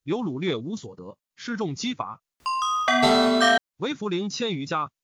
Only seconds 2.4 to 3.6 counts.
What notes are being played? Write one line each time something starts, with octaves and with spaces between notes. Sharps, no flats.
C6
D#6
B3 F#5
G3 A3
F5 D6 G6